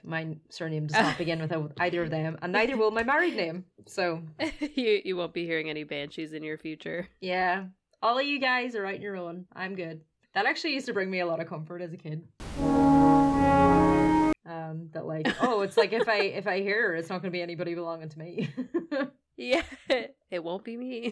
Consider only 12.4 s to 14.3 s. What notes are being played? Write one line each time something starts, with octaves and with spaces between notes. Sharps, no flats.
D#2 D#3 C#4
F2 C#3 C#4
D#4